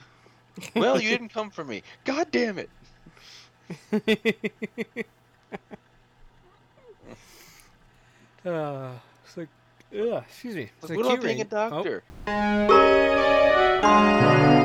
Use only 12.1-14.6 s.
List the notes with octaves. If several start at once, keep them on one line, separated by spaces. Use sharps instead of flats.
G#3
C#4 G4 A#4 D#5 A#5
D5
F#4 E5
F#3 G#3 D4 D#5 F5 C6
B2 D3 B3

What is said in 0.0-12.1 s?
Well, you didn't come for me. God damn it. uh, it's like, ugh, excuse me. It's What about key being a doctor?